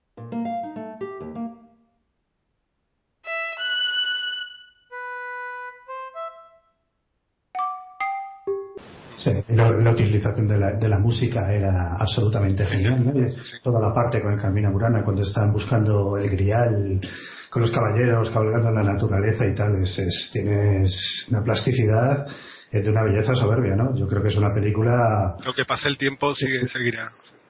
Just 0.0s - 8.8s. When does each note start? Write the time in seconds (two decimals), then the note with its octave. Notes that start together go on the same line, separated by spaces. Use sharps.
0.17 A#2
0.32 A#3
0.45 F5
0.63 D#4
0.76 A3
1.01 G4
1.20 D#2
1.35 A#3
3.26 E5
3.59 F#6
4.91 B4
5.88 C5
6.15 E5
7.55 F#5 D6
8.00 G5 D#6 C7
8.47 G4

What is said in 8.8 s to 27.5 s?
Sí, la, la utilización de la, de la música era absolutamente genial. ¿no? Toda la parte con el Carmina Burana, cuando están buscando el grial, con los caballeros cabalgando en la naturaleza y tal, es, es- tienes una plasticidad eh, de una belleza soberbia, ¿no? Yo creo que es una película Lo que pase el tiempo sigue, seguirá.